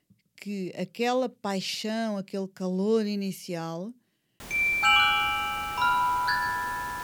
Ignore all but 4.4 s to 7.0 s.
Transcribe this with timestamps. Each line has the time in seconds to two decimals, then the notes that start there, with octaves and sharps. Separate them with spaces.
4.51 D7
4.83 G#5 E6 G6 D7 F7 F#7
4.96 D6 F#6
5.78 B5 F6
6.28 F#6 G#6 A6